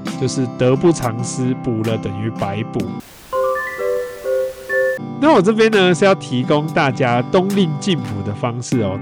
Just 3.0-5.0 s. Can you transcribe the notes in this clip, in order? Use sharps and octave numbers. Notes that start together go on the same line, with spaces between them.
G4 C5 C6
D6
A6
B6
G4 B4 D5
G4 C5
G4 C5 A6